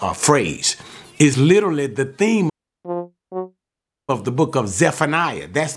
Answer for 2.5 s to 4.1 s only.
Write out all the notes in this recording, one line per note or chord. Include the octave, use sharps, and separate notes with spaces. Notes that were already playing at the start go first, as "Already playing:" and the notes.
F3
F#3